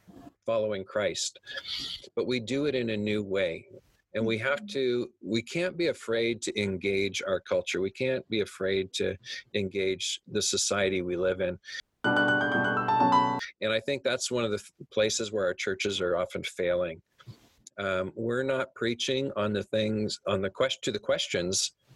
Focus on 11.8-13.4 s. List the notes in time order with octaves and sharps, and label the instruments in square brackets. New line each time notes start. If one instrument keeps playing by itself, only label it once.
[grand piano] B2 G3 B3 D4 F#6
F#6
F#6
G6
B2 G3 B3 D4 G6
F#6
E6
A5
B2 F#3 C#4 A5
B5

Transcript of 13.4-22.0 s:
and i think that's one of the places where our churches are often failing um, we're not preaching on the things on the question to the questions